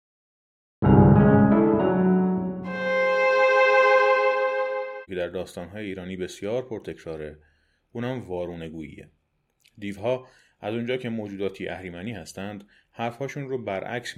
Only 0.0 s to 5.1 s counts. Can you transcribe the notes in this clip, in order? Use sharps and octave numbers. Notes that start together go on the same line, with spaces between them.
G1 C2 G#2 A#5
G#3 C#4
D4 E4 A4 E5
F#3 A#5
G#4 C5